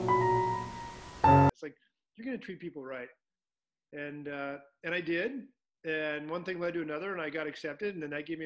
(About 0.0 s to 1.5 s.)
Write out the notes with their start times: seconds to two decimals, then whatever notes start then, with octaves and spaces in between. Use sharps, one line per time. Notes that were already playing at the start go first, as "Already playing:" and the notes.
Already playing: B1 A#2 F#3
0.08 B5
0.21 A#5
1.24 F#1 C#3 A5